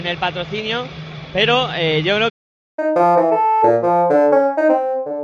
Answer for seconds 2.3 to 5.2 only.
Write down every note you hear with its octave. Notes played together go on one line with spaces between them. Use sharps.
D#4
F3
E3
A4
A#2
F3
D3
C#4
D#4
C4
D3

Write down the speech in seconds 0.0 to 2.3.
en el patrocinio, pero eh, yo creo